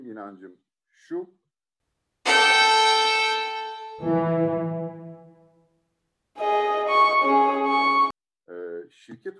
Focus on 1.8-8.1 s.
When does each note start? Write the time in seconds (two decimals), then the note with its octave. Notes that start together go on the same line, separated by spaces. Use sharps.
2.25 A4 G5
4.02 E3
6.39 G#4 D#5
6.89 C#6
7.23 C#4 G#4
7.66 C#6